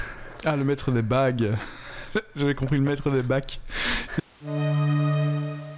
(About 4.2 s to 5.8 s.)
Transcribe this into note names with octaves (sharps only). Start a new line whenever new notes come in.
D3 D#5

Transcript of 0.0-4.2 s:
Ah, le maître des bagues. J'avais compris le maître des bacs.